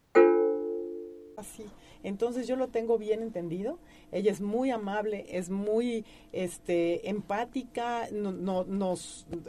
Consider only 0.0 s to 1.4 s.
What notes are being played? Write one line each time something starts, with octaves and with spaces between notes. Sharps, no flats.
D4 F4 A4 C5 G5